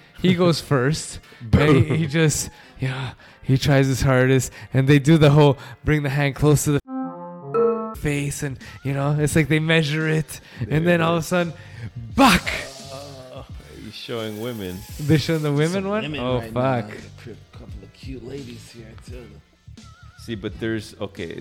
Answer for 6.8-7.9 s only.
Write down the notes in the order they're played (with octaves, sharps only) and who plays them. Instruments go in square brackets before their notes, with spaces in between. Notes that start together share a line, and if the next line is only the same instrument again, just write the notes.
[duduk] C4
F3
C#3
[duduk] A3 [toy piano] A#4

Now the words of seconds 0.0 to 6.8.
He goes first. and he, he just yeah. He tries his hardest, and they do the whole bring the hand close to the